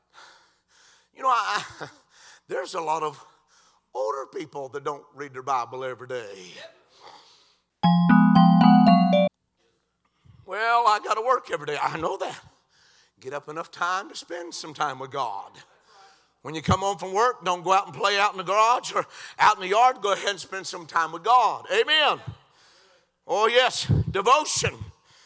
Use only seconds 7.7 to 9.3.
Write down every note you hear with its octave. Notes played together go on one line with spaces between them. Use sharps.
F3 G#5
G#3 B3
F3 G5
G#3 B3 F#5
F#3 F5
D5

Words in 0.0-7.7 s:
You know, I, there's a lot of older people that don't read their Bible every day.